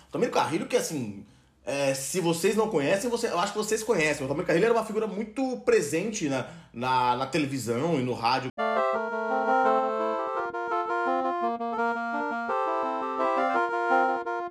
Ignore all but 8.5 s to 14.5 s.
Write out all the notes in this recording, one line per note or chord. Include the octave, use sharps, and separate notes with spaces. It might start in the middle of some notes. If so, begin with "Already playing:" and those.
A3 D5 F5
G4 C5 E5
A3 A#4
A3
C4
C4
A3 A4 C5
A3
E4
G4
F4 A#4
F4 A#4
F4 A4
F4 A#4
C4
F4
A#3
A#3
A4
A#3 A#4
A#3
D4
A#3
G4 A4 C5
E4
C4
G4
E4 C5 E5
C4 D5 F5
C5
F4 A#4
F4
C4
F4
F4 A#4